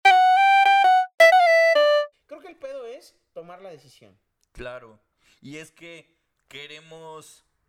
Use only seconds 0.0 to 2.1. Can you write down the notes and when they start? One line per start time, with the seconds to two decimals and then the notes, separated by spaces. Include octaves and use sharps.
0.05 G5
0.11 F#5
0.37 G5
0.65 G5
0.84 F#5
1.20 E5
1.32 F#5
1.40 F5
1.47 E5
1.75 D5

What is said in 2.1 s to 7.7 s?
Creo que el pedo es tomar la decisión. Claro. Y es que queremos,